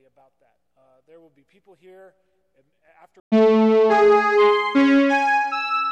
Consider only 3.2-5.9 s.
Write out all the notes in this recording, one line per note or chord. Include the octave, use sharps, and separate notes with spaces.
A3
G#4
C6
C#4
G#5
E6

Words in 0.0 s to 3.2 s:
about that, uh, there will be people here after